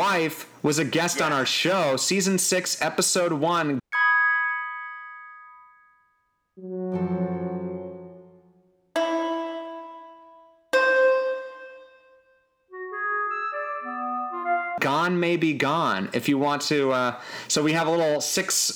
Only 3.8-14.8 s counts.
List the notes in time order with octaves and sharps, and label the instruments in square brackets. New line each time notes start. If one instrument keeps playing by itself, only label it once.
[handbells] B5 D#6 G#6 C#7
[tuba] F#3
[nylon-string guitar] F#2 F3 A4
[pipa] E4
C5
[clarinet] F#4
G#4
E6
D5
B3
F4
F5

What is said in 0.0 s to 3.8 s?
wife was a guest on our show, season six, episode one.